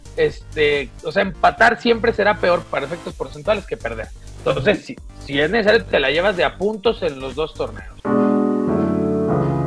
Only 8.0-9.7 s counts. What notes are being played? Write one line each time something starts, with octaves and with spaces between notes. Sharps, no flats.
B2 G#3 D4 F#4
F#2 D3 A3 E4
C#2 C#3 E3 G#3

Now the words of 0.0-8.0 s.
Este, o sea, empatar siempre será peor para efectos porcentuales que perder. Entonces, si, si es necesario, te la llevas de a puntos en los dos torneos.